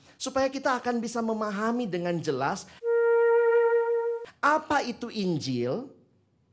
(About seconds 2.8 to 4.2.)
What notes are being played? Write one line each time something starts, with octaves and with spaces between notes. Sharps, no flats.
A#4